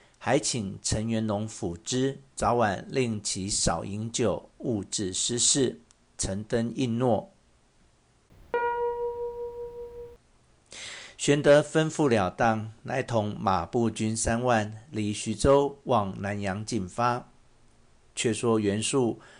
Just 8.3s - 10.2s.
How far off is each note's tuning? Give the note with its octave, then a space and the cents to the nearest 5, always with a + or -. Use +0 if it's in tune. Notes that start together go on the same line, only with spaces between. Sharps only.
A#4 +40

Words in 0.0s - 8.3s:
还请陈元龙辅之，早晚令其少饮酒，勿致失事。”陈登应诺。